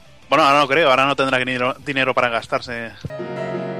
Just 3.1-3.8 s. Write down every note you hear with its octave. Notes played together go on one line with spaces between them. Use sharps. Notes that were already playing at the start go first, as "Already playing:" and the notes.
Already playing: C#3 D#5
F#3 A#3
C#3 E5
F#3 A#3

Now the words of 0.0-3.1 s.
Bueno, ahora no creo, ahora no tendrá dinero, dinero para gastarse